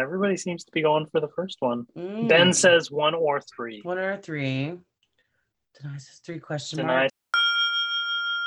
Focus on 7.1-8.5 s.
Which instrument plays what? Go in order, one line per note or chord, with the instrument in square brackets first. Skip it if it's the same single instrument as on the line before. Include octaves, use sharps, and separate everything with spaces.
[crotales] F6